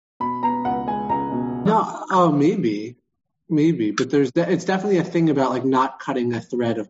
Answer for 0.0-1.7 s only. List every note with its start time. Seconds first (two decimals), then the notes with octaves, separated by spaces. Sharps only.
0.20 B2 B5
0.42 B3 A#5
0.65 C#2 F#5
0.87 G#3 G#5
1.09 C#2 A#5
1.32 B2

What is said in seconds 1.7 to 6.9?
No, oh maybe, maybe, but there's de- it's definitely a thing about like not cutting a thread of